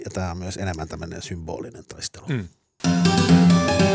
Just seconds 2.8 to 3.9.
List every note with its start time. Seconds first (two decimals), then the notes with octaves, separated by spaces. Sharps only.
2.84 F2
3.05 G4
3.17 B3
3.29 F2
3.50 D5
3.68 G#5
3.79 G3